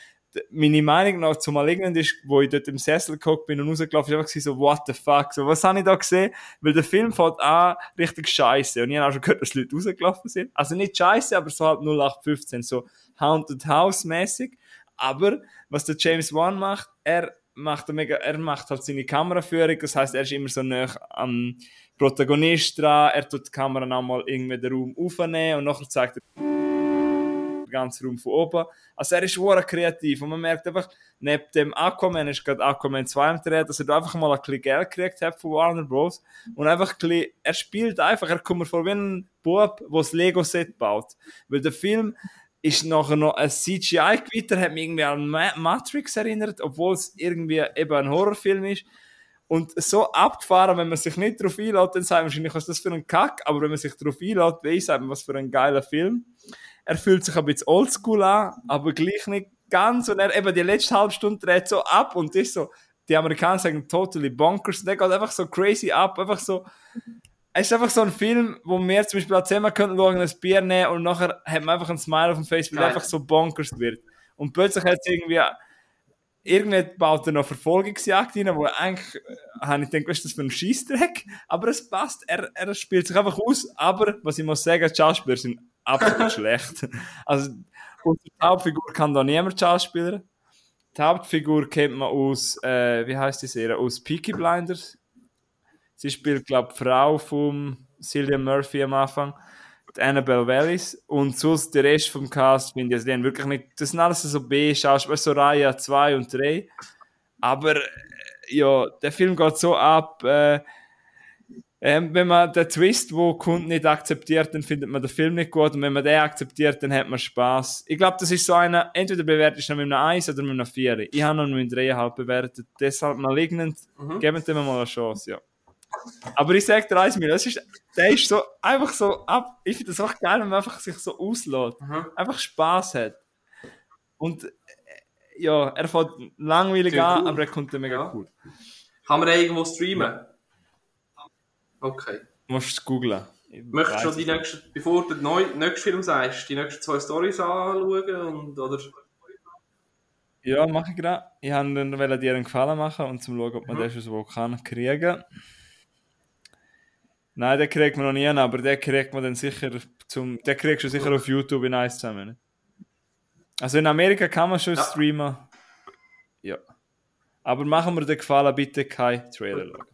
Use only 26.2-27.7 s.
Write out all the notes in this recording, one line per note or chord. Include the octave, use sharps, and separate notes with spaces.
D4 F#4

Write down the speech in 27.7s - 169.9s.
den ganzen Raum von oben. Also er ist sehr kreativ und man merkt einfach, neben dem Aquaman ist gerade Aquaman 2 am Dreh, dass er da einfach mal ein bisschen Geld gekriegt hat von Warner Bros. Und einfach ein bisschen, er spielt einfach, er kommt mir vor wie ein Bub, der das Lego-Set baut. Weil der Film ist nachher noch ein CGI-Gewitter, hat mich irgendwie an Matrix erinnert, obwohl es irgendwie eben ein Horrorfilm ist. Und so abgefahren, wenn man sich nicht darauf einlädt, dann sagt man wahrscheinlich, was ist das für ein Kack, aber wenn man sich darauf einlädt, weiss man, was für ein geiler Film. Er fühlt sich ein bisschen oldschool an, aber gleich nicht ganz. Und er eben die letzte halbe Stunde dreht so ab und ist so, die Amerikaner sagen totally bonkers. Und der geht einfach so crazy ab, einfach so, es ist einfach so ein Film, wo wir zum Beispiel auch zusammen könnten schauen, ein Bier nehmen und nachher hat man einfach ein Smile auf dem Face, weil er einfach so bonkers wird. Und plötzlich hat es irgendwie, irgendwie baut er noch Verfolgungsjagd rein, wo eigentlich, äh, habe ich gedacht, was ist das für ein Scheissdreck? Aber es passt, er, er spielt sich einfach aus, aber, was ich muss sagen, die Schauspieler sind absolut schlecht. Also, und die Hauptfigur kann da niemand Schauspieler. Die Hauptfigur kennt man aus, äh, wie heißt die Serie? Aus Peaky Blinders Sie spielt, glaube ich, Frau von Cillian Murphy am Anfang, die Annabelle Wallis. Und sonst der Rest vom Cast finde ich, also die haben wirklich nicht, das sind alles so B-Schauspieler, so Reihe 2 und 3. Aber, äh, ja, der Film geht so ab, äh, ähm, wenn man den Twist, wo Kunden nicht akzeptiert, dann findet man den Film nicht gut. Und wenn man den akzeptiert, dann hat man Spaß. Ich glaube, das ist so einer, entweder bewertet ich noch mit einem 1 oder mit einem 4. Ich habe noch mit einem 3,5 bewertet. Deshalb malignant. Mhm. Geben dem mal eine Chance, ja. Aber ich sag dir eins, das ist, der ist so, einfach so ab, ich finde das auch geil, wenn man einfach sich so auslässt. Mhm. Einfach Spaß hat. Und, äh, ja, er fährt langweilig Sehr an, cool. aber er kommt dann mega ja. cool. Kann man den irgendwo streamen? Okay. Du musst es googlen. Möchtest du die nächste, bevor du den nächsten Film sagst, die nächsten zwei Storys anschauen und, oder? Ja, mache ich gerade. Ich wollte dir einen Gefallen machen und zum schauen, ob man mhm. das schon so kann kriegen. Nein, den kriegt man noch nie, aber den kriegt man dann sicher zum, den kriegst du sicher auf YouTube in eins zusammen. Also in Amerika kann man schon ja. streamen. Ja. Aber machen wir den Gefallen, bitte kein Trailer schauen.